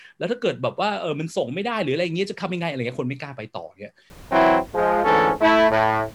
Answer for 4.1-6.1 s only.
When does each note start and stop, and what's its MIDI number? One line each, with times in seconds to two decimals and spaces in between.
4.32 4.58 52
4.32 4.58 54
4.32 4.58 60
4.32 4.58 64
4.74 5.04 53
4.74 5.04 56
5.04 5.31 38
5.04 5.31 44
5.04 5.31 52
5.04 5.31 61
5.04 5.31 69
5.41 5.66 57
5.41 5.66 64
5.71 6.02 45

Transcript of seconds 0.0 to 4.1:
แล้วถ้าเกิดแบบว่าเออมันส่งไม่ได้หรืออะไรเงี้ยจะทำยังไงอะไรเงี้ยคนไม่กล้าไปต่อเงี้ย